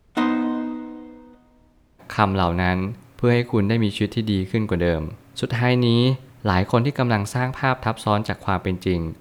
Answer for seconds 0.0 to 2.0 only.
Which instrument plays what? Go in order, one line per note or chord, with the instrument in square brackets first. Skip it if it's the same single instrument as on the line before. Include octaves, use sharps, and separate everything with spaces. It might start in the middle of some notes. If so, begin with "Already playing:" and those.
[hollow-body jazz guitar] B3 D#4 C5 D#5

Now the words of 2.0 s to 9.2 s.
คำเหล่านั้นเพื่อให้คุณได้มีชีวิตที่ดีขึ้นกว่าเดิมสุดท้ายนี้หลายคนที่กำลังสร้างภาพทับซ้อนจากความเป็นจริง